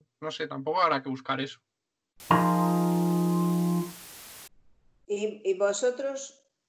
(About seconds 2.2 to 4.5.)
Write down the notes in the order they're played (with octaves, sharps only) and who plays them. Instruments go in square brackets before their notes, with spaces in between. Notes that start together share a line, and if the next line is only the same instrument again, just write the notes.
[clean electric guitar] F3 D#4 F4 G#4 A#4